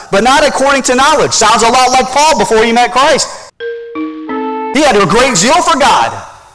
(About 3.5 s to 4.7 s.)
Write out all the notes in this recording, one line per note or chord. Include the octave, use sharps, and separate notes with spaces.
A#4
D#4
C4 A4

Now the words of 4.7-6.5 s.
He had a great zeal for God,